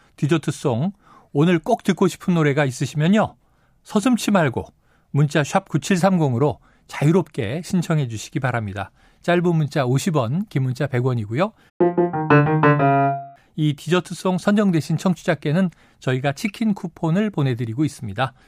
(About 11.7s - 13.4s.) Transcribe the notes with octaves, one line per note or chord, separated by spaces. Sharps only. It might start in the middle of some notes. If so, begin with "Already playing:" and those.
F3
F3
D#3
D3
D#3
D3
C#3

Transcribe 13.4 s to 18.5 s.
이 디저트송 선정되신 청취자께는 저희가 치킨 쿠폰을 보내드리고 있습니다.